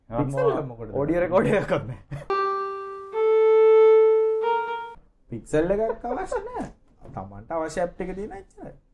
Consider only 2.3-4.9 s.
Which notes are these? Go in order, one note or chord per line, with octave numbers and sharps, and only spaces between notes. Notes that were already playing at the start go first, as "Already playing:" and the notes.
Already playing: G4
A4
A#4